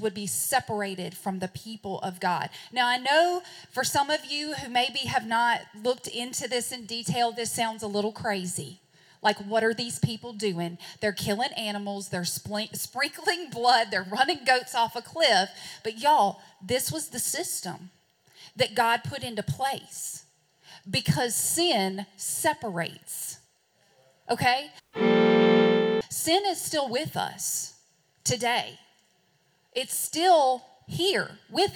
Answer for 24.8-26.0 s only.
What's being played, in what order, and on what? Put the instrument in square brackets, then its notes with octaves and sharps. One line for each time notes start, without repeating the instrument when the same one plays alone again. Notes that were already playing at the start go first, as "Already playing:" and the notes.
[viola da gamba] F3 G3 A#3 [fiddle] A4